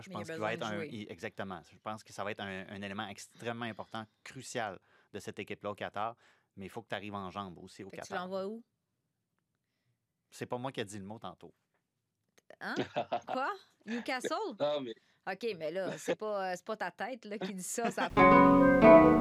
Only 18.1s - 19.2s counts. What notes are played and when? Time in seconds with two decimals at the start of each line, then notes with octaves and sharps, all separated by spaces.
18.17 C#3 F#3 G#3
18.31 B3
18.59 C5
18.82 D#2 A3 B3 E5
19.03 B4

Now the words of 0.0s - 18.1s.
Je pense qu'il va être un. Exactement. Je pense que ça va être un, élément extrêmement important, crucial de cette équipe-là au Qatar. Mais il faut que tu arrives en jambes aussi au Qatar. Tu l'envoies où? C'est pas moi qui ai dit le mot tantôt. Hein? Quoi? Newcastle? Non, mais OK, mais là, c'est pas, euh, pas ta tête là, qui dit ça, ça n'a